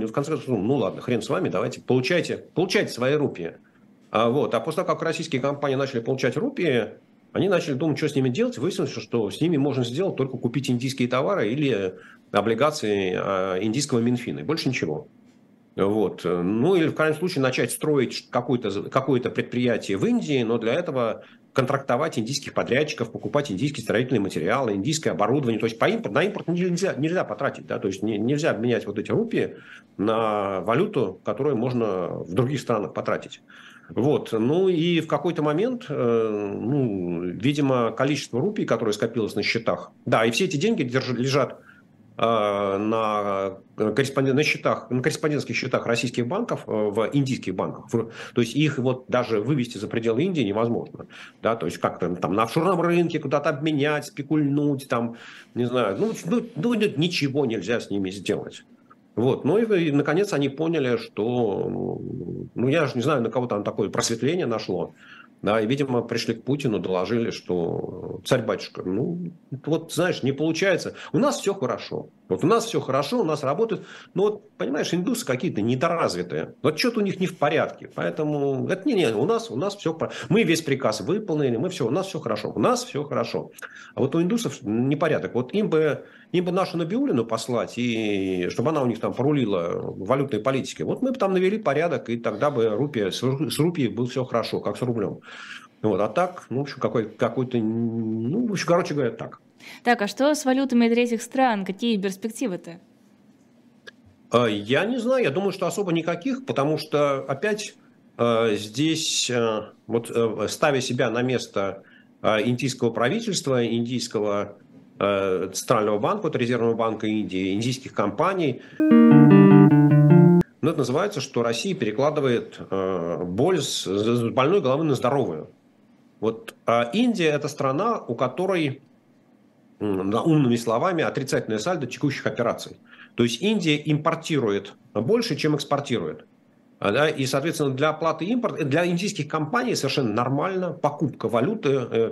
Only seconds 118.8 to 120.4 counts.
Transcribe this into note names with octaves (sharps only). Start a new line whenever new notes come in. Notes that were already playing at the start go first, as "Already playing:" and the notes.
Already playing: D#4
A#3
D3
G3
D3
D3
D3
F3